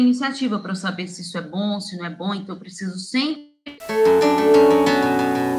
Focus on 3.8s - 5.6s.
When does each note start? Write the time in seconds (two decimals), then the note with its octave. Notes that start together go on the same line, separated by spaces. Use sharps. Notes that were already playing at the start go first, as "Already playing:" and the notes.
Already playing: E5
3.89 A3 C#5
4.05 F#2
4.21 F#2 D4
4.38 A3
4.54 F#2 C#4
4.70 F#2
4.86 F#3 B3
5.02 B2
5.19 B2
5.35 B2